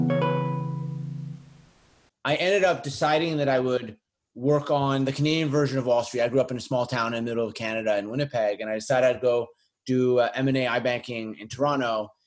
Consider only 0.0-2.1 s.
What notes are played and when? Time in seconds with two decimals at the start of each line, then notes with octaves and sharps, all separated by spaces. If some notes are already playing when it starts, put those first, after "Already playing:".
Already playing: C#3 E3 B3
0.10 C#5
0.22 B4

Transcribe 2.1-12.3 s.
I ended up deciding that I would work on the Canadian version of Wall Street. I grew up in a small town in the middle of Canada in Winnipeg, and I decided I'd go do uh, M&A iBanking in Toronto.